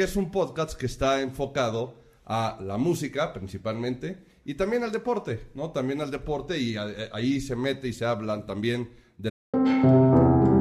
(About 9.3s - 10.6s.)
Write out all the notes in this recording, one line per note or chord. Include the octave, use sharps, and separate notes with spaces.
C4
C3
E2
G3